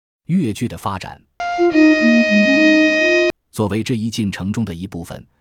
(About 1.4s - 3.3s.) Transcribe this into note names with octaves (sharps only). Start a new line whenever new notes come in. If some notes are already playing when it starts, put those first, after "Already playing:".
Already playing: F5
F4
D#4 D#5
A#3
G#3
C#4
D#4
F4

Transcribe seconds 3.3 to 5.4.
作为这一进程中的一部分，